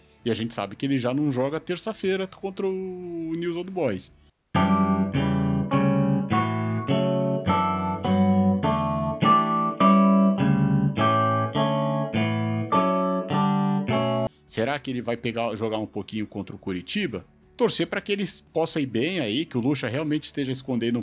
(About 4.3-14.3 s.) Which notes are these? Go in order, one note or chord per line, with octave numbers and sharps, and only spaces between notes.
F#2 E3 G3 D4 G4
E2 C#3 E3 G3
D2 C#3 G3 C#4
A2 E3 B3 F#4
C#3 F#3 A3
F#2 E3 B3 D4 A4
G2 F#3 B3
E2 D3 A3 D4
E3 A3 D4 G4 D5
G3 C#4 E4 B4 D5
D2 C#3 G3
A2 E3 A3 C#4 G4
D3 A3 C#4
A2 E3 B3
F#3 C#4 E4 A4 D5
D3 G3 D4
B2 A3 C#4